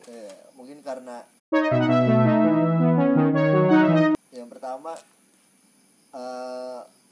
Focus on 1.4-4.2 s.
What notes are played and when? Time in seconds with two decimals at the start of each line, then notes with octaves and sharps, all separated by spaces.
1.52 D#4 C#5
1.61 D#5
1.71 B2 E5
1.79 F#5
1.88 B2 E5
2.07 A3
2.25 D#4
2.43 E3
2.61 E3
2.79 B3
2.97 C#4
3.15 D#3
3.33 D#3 C#5
3.52 F#3
3.68 D#4 F#5
3.81 E5
3.88 E3
3.93 D#5